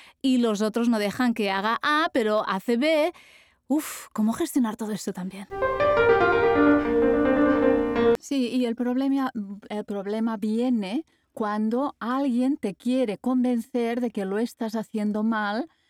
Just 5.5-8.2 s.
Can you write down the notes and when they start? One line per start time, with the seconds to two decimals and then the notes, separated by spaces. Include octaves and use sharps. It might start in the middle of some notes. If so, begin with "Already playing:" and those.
Already playing: G4
5.62 C5
5.80 D5
5.97 A#4
6.09 G4
6.20 F4
6.32 A#4
6.43 G4
6.55 D4
6.67 D4
6.85 A#3
7.02 C4
7.13 D4
7.25 C4
7.36 D4
7.46 C4
7.55 A#3
7.62 C4
7.96 A#3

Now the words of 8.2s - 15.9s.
Sí, y el problema, el problema viene cuando alguien te quiere convencer de que lo estás haciendo mal,